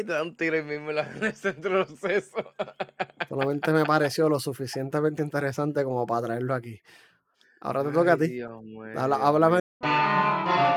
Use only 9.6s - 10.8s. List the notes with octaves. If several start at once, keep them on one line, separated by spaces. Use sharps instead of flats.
B2 D3 B3
G#3
F#3 A5
E4
F3 F#3 F4 F#4
C3 D4 F5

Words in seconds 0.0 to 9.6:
te da un tiro y mismo en el centro de los sesos. Solamente me pareció lo suficientemente interesante como para traerlo aquí. Ahora te toca a ti. háblame